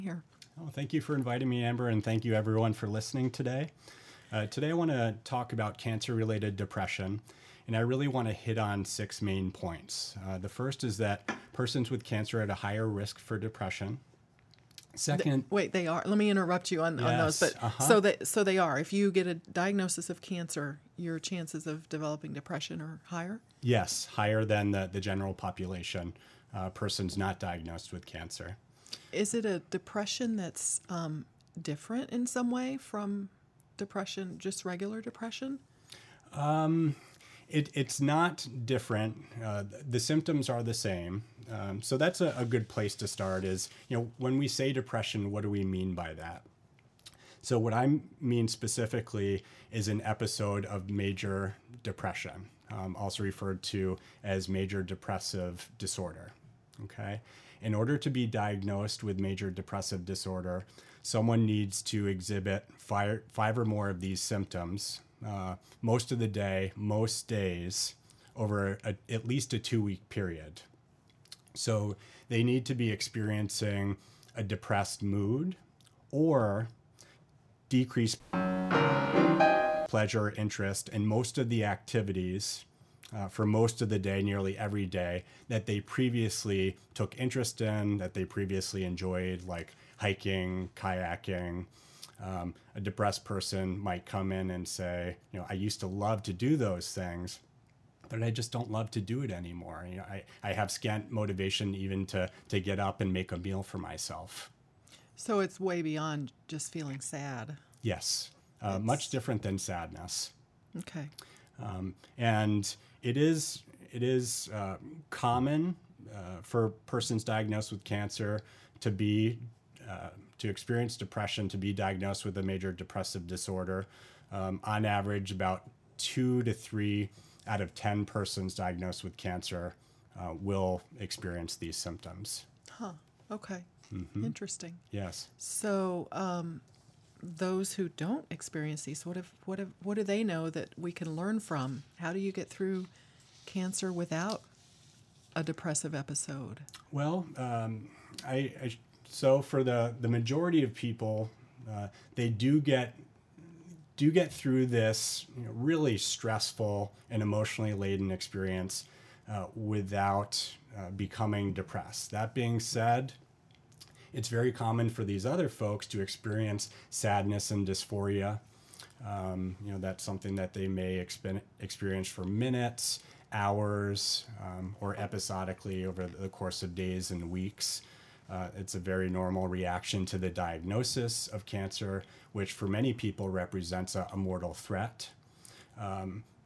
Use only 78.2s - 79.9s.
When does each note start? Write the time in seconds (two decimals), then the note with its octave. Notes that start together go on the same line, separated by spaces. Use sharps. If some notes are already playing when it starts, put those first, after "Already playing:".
78.33 F#2
78.71 G#1 C#2 A#4
79.13 D#3 E3 F#3 C4 D4
79.40 D#5 G5 G#5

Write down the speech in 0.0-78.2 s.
here. Oh, thank you for inviting me, Amber, and thank you everyone for listening today. Uh, today, I want to talk about cancer related depression, and I really want to hit on six main points. Uh, the first is that persons with cancer are at a higher risk for depression. Second, Wait, they are. Let me interrupt you on, on those. But uh-huh. so that so they are. If you get a diagnosis of cancer, your chances of developing depression are higher. yes, higher than the, the general population, uh, persons not diagnosed with cancer. Is it a depression that's um, different in some way from depression, just regular depression? It, it's not different. Uh, the symptoms are the same. Um, so that's a, a good place to start is, you know, when we say depression, what do we mean by that? So what I mean specifically is an episode of major depression, um, also referred to as major depressive disorder. Okay. In order to be diagnosed with major depressive disorder, someone needs to exhibit five, five or more of these symptoms uh, most of the day, most days, over a, at least a two week period. So they need to be experiencing a depressed mood or decreased